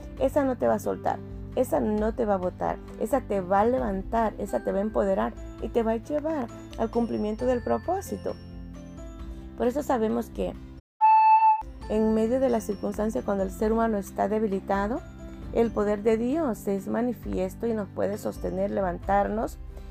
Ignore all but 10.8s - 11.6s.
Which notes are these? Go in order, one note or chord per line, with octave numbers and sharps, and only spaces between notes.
A5